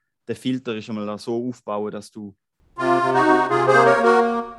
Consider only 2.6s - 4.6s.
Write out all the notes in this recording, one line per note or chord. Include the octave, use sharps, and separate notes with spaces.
C3 F4
C3
D#4 F#4
C3
C3 F4 G#4
G#4 C5
A#3
A#4 C#5
A#3
F#4 A#4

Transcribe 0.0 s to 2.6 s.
der Filter ist einmal so aufgebaut, dass, du,